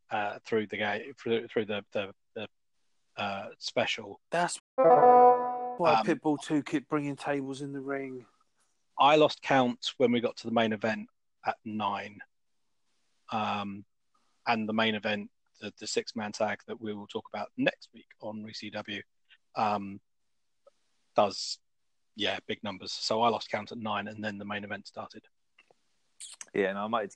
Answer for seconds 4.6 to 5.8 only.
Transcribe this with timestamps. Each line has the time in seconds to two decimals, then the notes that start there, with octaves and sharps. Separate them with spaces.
4.78 C4
4.84 E3
4.90 B3
4.96 D3
5.02 B3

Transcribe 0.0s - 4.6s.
uh, through the game through, through the the, the uh, special. That's